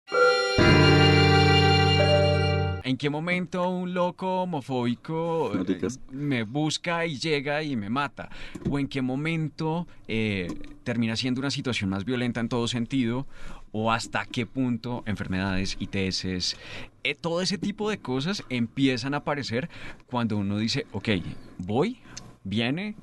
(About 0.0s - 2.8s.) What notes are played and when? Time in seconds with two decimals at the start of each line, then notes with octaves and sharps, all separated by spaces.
0.12 G4 G#4 B4 C5 F6
0.58 F#2 D3 F4 D#5
1.43 G#4
1.99 D5